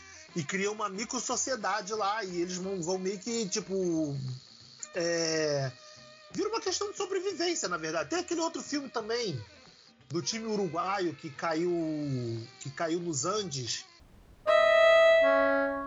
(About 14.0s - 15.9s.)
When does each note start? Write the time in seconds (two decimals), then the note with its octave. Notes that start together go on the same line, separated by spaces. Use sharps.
14.47 D#5 E5
15.24 C#4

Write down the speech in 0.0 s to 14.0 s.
E criam uma micro-sociedade lá. E eles vão, vão meio que, tipo. É, vira uma questão de sobrevivência, na verdade. Tem aquele outro filme também. Do time uruguaio que caiu. que caiu nos Andes.